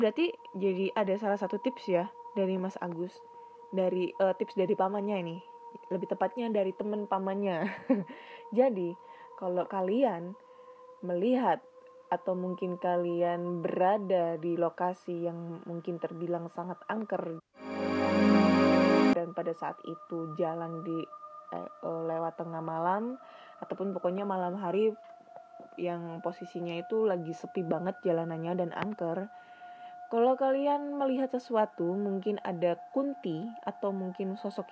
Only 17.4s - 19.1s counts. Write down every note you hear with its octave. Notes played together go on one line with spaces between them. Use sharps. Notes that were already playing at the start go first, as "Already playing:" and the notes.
F#2 G#3 C4 D#4 C#5 D7